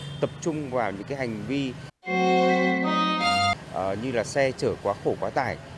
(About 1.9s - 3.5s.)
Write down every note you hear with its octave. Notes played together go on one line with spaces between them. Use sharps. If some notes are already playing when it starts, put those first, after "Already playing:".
F#3 A3 C4 F#4 C5 C7
B6
D#4 D#6
G2 F5 F6